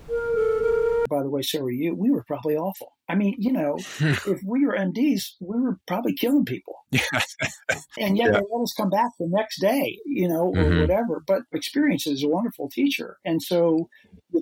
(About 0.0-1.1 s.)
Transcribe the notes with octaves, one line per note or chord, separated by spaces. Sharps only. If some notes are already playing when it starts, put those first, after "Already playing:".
A#4
A4
A#4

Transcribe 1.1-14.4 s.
by the way, so were you. We were probably awful. I mean, you know, if we were MDs, we were probably killing people. and yet yeah. they let us come back the next day, you know, or mm-hmm. whatever. But experience is a wonderful teacher. And so we